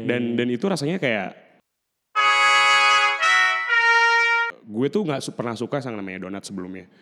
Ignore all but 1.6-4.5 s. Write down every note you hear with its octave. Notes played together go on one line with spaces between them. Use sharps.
E4 G#4 B4 C#5
F#4 A#4 E5
A#4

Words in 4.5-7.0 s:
gue tuh nggak su- pernah suka sama namanya donat sebelumnya.